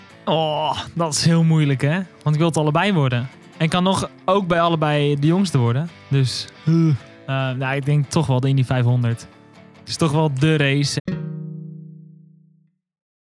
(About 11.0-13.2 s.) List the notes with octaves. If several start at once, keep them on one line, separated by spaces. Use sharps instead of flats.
D#3 F#3